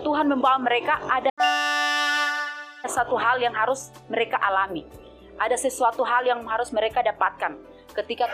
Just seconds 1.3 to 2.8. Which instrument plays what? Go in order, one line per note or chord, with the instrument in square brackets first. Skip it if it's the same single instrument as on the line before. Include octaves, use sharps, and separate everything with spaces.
[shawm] D4 [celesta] F#5 F7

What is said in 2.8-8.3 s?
satu hal yang harus mereka alami. Ada sesuatu hal yang harus mereka dapatkan ketika